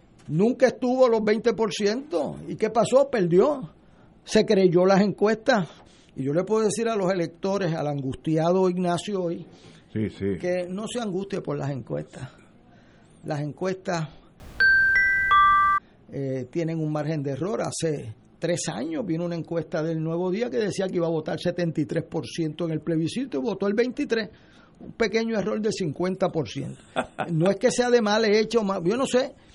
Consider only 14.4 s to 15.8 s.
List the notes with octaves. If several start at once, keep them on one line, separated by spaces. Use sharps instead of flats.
G6
B6
D6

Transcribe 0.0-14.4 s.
Nunca estuvo los 20%. ¿Y qué pasó? Perdió. Se creyó las encuestas. Y yo le puedo decir a los electores, al angustiado Ignacio hoy, que no se angustie por las encuestas. Las encuestas